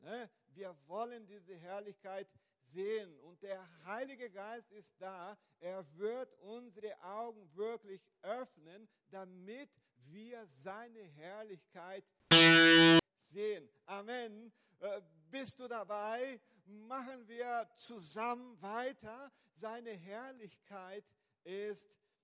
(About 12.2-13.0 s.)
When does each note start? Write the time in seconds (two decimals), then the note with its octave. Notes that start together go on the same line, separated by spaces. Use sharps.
12.32 E3